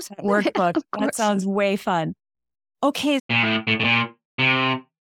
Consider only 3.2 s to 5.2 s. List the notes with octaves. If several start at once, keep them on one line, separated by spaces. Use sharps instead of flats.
A#2
A2
A2
A2
A#2
C3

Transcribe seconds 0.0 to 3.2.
workbook. that sounds way fun. Okay.